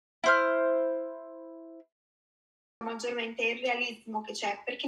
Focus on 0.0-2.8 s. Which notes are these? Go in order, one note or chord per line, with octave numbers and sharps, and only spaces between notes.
E4 C5 F6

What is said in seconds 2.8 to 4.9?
maggiormente è il realismo che c'è, perché